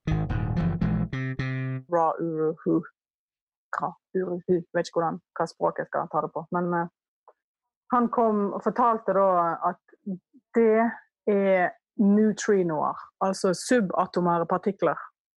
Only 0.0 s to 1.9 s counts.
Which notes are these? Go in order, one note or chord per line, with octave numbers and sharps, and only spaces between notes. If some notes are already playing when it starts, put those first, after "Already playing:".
G#1 D#3
D#1 G#2
F#1 E3 F3
A#1 E3 G#3
C3
C3